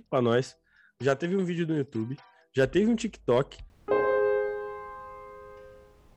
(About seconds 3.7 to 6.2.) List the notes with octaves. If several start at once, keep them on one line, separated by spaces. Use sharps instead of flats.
G#4 C5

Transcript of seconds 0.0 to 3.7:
pra nós. Já teve um vídeo no YouTube, já teve um TikTok,